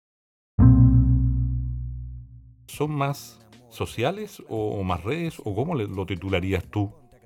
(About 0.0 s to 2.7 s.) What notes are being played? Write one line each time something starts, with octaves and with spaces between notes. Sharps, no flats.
B1 A#2 C#3 C4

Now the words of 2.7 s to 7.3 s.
¿Son más sociales o, más redes? ¿O cómo lo titularías tú,